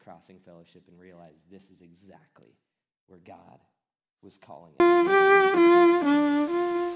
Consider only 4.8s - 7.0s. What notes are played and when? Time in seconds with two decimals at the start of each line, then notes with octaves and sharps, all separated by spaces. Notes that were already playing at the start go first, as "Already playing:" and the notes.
Already playing: F4
5.10 G4
5.57 F4
6.05 D4
6.51 F4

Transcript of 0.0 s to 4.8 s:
Crossing Fellowship and realize this is exactly where God was calling